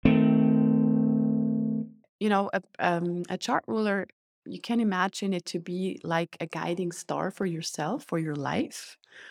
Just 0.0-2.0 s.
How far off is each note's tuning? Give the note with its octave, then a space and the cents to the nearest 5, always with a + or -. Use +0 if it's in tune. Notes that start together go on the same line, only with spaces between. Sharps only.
D#3 +15 A3 +0 C4 -15